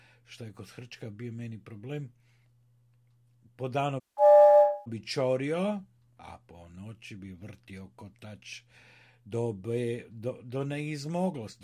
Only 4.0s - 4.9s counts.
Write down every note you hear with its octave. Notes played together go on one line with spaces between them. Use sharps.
D5 G#5